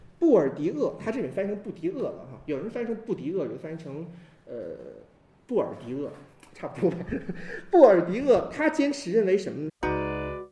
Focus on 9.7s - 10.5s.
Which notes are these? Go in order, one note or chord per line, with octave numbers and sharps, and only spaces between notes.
C#2 G#3 D#4 F#4 B4 D5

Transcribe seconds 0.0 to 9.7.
布尔迪厄，他这里翻译成布迪厄了哈，有人翻译成布迪厄，有人翻译成呃布尔迪厄，差不多吧。布尔迪厄他坚持认为什么呢？